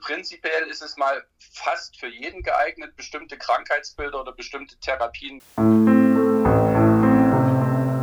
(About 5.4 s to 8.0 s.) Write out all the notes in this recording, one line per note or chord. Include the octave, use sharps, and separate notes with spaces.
A2
C4
A3
A1
A2
C4
C3
C4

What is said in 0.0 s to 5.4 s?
prinzipiell ist es mal fast für jeden geeignet. Bestimmte Krankheitsbilder oder bestimmte Therapien